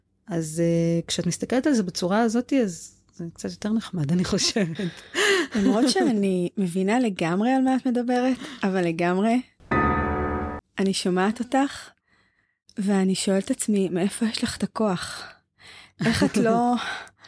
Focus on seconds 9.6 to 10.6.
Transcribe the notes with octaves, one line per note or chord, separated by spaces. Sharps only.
E1 D2 D#6 A6 B6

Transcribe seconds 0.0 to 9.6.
אז uh, כשאת מסתכלת על זה בצורה הזאת אז זה קצת יותר נחמד אני חושבת. למרות שאני מבינה לגמרי על מה את מדברת אבל לגמרי